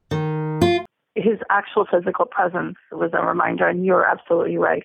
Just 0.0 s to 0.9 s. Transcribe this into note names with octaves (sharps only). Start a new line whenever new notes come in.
D#3
F4